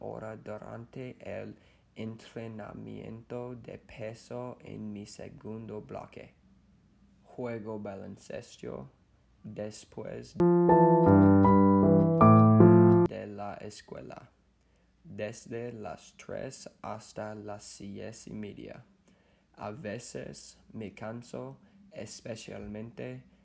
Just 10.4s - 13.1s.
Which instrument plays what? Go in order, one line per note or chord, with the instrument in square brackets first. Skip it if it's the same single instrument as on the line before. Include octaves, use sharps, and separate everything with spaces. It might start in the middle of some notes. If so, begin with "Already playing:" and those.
Already playing: [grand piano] F3
E3 A5
G2
G2 B5
E3
A2 D6
F3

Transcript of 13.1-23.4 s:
de la escuela, desde las tres hasta las diez y media. A veces me canso, especialmente